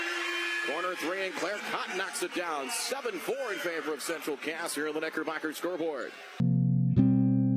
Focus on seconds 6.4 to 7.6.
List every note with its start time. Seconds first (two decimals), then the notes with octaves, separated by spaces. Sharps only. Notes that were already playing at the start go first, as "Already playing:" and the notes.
Already playing: C3 F3 A#3
6.96 B2 G3 C4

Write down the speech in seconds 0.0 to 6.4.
Corner three, and Claire Cotton knocks it down. 7-4 in favor of Central Cass here on the Knickerbocker scoreboard.